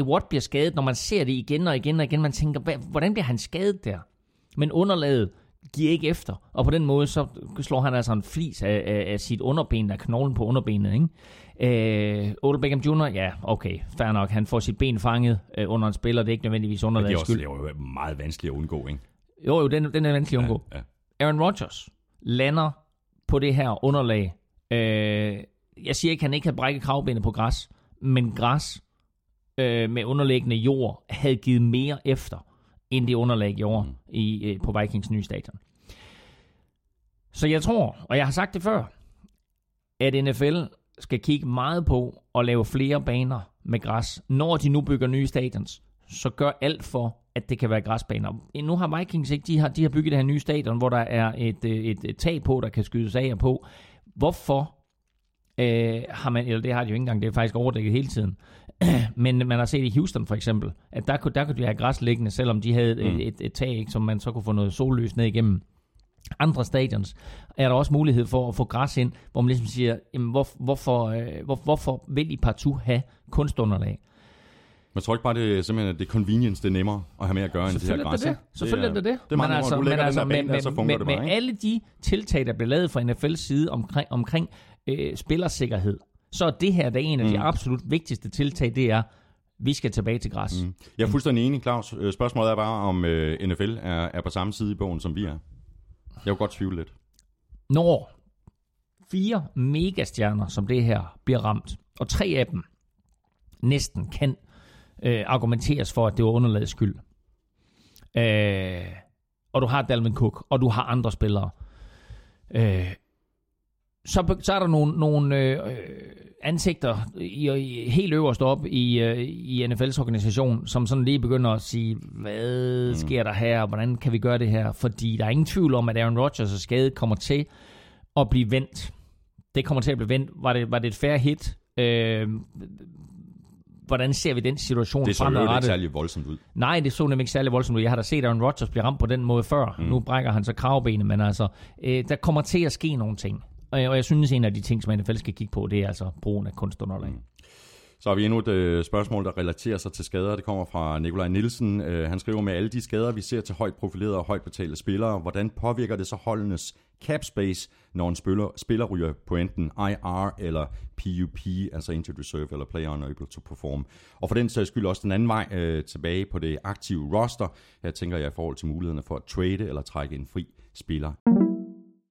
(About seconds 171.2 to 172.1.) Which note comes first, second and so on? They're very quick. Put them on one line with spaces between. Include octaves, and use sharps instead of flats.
A#3 F#3 G3 E4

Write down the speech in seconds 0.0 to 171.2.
Watt bliver skadet, når man ser det igen og igen og igen. Man tænker, hvordan bliver han skadet der? Men underlaget giver ikke efter. Og på den måde, så slår han altså en flis af, af, af sit underben, af knoglen på underbenet. Ikke? Øh, Odell Beckham Jr., ja, okay, fair nok. Han får sit ben fanget øh, under en spiller. Det er ikke nødvendigvis Men det er også skyld. jo meget vanskeligt at undgå, ikke? Jo, jo, den, den er vanskelig at undgå. Ja, ja. Aaron Rodgers lander på det her underlag. Øh, jeg siger ikke, at han ikke havde brækket kravbenet på græs, men græs øh, med underliggende jord havde givet mere efter, end det underlag gjorde mm. i, øh, på Vikings nye stadion. Så jeg tror, og jeg har sagt det før, at NFL skal kigge meget på at lave flere baner med græs. Når de nu bygger nye stadions, så gør alt for, at det kan være græsbaner. Nu har Vikings ikke, de har, de har bygget det her nye stadion, hvor der er et, øh, et, et tag på, der kan skydes af og på. Hvorfor øh, har man, eller det har de jo ikke engang, det er faktisk overdækket hele tiden. Men man har set i Houston for eksempel, at der kunne, der kunne de have græs liggende, selvom de havde Mm. et, et, tag, ikke, som man så kunne få noget sollys ned igennem. Andre stadions er der også mulighed for at få græs ind, hvor man ligesom siger, jamen hvor, hvorfor, øh, hvor, hvorfor vil I partout have kunstunderlag? Man tror ikke bare, det er simpelthen at det er convenience, det er nemmere at have med at gøre, end det her er græs. det det. Selvfølgelig er det det. Det er meget men altså, du lægger altså, den der med, bane, og så fungerer med, det bare, med alle de tiltag, der bliver lavet fra NFL's side omkring, omkring øh, spillersikkerhed, så er det her, der er en af de Mm. absolut vigtigste tiltag, det er, vi skal tilbage til græs. Mm. Jeg er fuldstændig enig, Claus. Øh, Spørgsmålet er bare, om øh, NFL er, er på samme side i bogen, som vi er. Jeg vil godt tvivle lidt. Når fire megastjerner som det her bliver ramt, og tre af dem næsten kan øh, argumenteres for, at det var underlagets skyld. Øh, og du har Dalvin Cook, og du har andre spillere. Øh, så, så er der nogle, nogle øh, ansigter i, i, helt øverst op i, øh, i NFL's organisation, som sådan lige begynder at sige, hvad sker der her, hvordan kan vi gøre det her? Fordi der er ingen tvivl om, at Aaron Rodgers' skade kommer til at blive vendt. Det kommer til at blive vendt. Var det, var det et fair hit? Øh, hvordan ser vi den situation Det så jo ikke særlig voldsomt ud. Nej, det så nemlig ikke særlig voldsomt ud. Jeg har da set Aaron Rodgers blive ramt på den måde før. Mm. Nu brækker han så kravbenet, men altså, øh, der kommer til at ske nogle ting. Og jeg, og jeg synes, en af de ting, som NFL skal kigge på, det er altså brugen af kunstunderlag. Mm. Så har vi endnu et øh, spørgsmål, der relaterer sig til skader. Det kommer fra Nikolaj Nielsen. Øh, han skriver med alle de skader, vi ser til højt profilerede og højt betalte spillere. Hvordan påvirker det så holdenes cap space, når en spiller, spiller ryger på enten IR eller PUP, altså injured reserve eller player unable to perform. Og for den sags skyld også den anden vej øh, tilbage på det aktive roster. Her tænker jeg i forhold til mulighederne for at trade eller trække en fri spiller